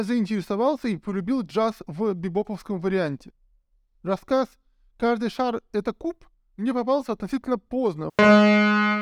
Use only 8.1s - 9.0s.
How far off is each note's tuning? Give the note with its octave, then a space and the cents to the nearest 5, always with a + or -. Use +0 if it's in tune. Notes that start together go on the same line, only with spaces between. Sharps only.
G#3 +10